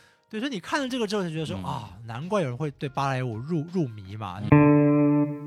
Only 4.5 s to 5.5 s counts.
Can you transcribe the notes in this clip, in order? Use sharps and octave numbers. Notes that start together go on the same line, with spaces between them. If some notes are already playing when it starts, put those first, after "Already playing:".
D3